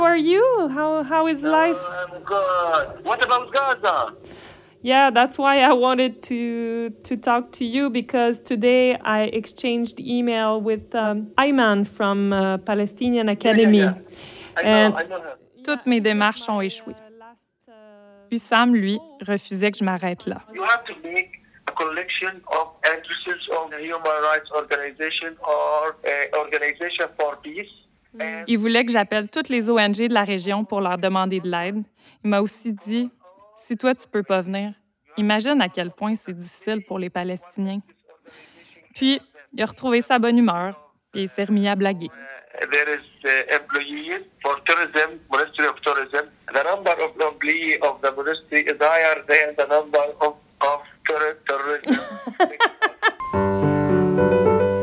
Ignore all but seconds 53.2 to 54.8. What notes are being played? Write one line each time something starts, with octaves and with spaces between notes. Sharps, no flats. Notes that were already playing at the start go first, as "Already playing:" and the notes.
Already playing: C6
G2
D3
F#3
G2 B4
B4
G2 A4
B4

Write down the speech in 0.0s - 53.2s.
are you? How, how is life? I'm good. What about Gaza? Yeah, that's why I wanted to to talk to you because today I exchanged email with um, Ayman from uh, Palestinian Academy. Yeah, I know, And- I know her. Toutes mes démarches ont échoué. Hussam, lui, refusait que je m'arrête là. You have to make a collection of addresses of the human rights organization or uh, organization for peace. Il voulait que j'appelle toutes les ONG de la région pour leur demander de l'aide. Il m'a aussi dit si toi tu peux pas venir, imagine à quel point c'est difficile pour les Palestiniens. Puis il a retrouvé sa bonne humeur, puis il s'est remis à blaguer. uh, there is uh, employees for tourism, Ministry of Tourism. The number of employees of the ministry is higher than the number of, of tour- tourism.